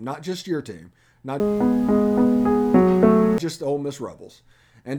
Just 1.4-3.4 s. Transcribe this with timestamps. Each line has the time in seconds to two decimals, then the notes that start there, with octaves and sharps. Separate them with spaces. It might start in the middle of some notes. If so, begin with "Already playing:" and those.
Already playing: G#3 G#4
1.60 B3
1.88 G#3
2.17 B3
2.45 G#4
2.74 F#3
3.03 A3